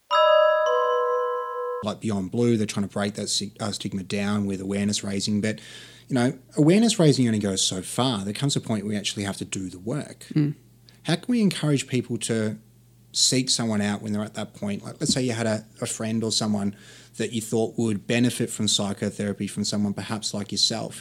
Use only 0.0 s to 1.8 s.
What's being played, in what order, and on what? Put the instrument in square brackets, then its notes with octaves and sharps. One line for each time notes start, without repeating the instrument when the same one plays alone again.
[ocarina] D5 [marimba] D#5 D#6 [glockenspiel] B5 E6 G#6
[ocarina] B4 [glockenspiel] C6